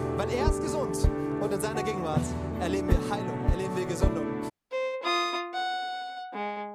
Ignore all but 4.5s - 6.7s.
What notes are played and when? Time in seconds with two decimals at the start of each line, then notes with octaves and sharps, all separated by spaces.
4.71 C5
5.03 F4 D#6
5.54 F#5
6.33 G#3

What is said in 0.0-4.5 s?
weil er ist gesund und in seiner Gegenwart erleben wir Heilung, erleben wir Gesundung.